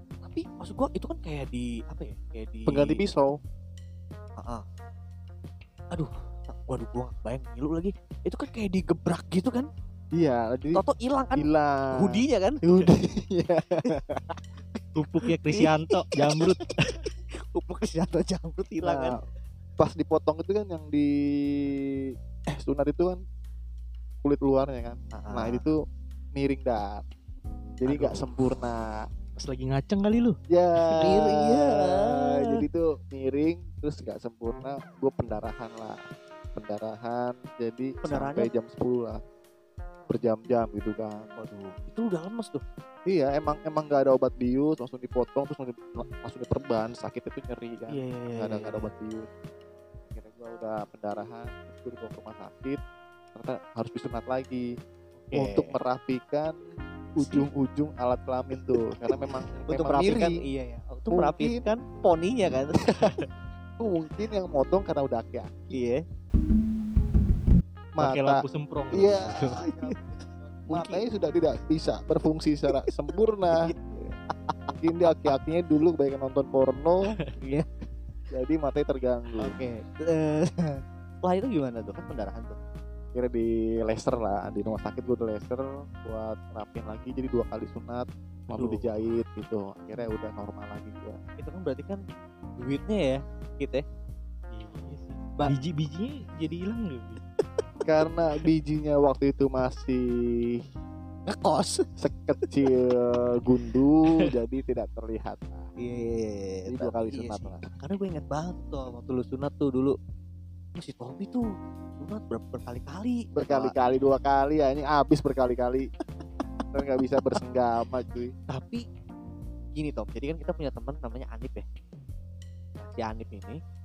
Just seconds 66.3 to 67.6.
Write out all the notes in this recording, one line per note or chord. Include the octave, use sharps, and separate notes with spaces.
D#4
A3
C#3
G2 D3
D3
C3 F3